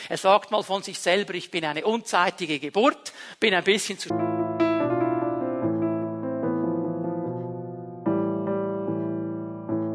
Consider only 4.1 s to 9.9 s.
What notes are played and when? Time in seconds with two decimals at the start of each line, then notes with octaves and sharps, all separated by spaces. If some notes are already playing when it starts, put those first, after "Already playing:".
Already playing: A2 E3 F4
4.19 E4
4.39 E4
4.60 E4
4.80 B2 D4
4.90 F4
5.00 E4
5.21 D4
5.41 C4
5.62 A2 E3
5.82 E4
6.02 E4
6.23 C4
6.43 A2 E3 B3
6.63 F3
6.84 E3
7.04 F3
7.24 B2
8.06 A2 E3 G3
8.47 G3
8.87 A2 E3
9.69 A2 E3